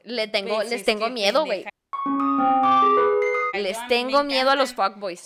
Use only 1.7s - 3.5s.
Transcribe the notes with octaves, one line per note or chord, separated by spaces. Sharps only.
C#6
C#4
D#6
C4
D6
G#4
B4
C7
D#6